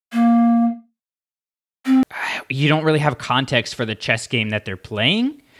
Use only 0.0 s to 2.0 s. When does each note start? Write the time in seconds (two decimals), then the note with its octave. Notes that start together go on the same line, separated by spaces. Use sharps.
0.13 A#3
1.86 C4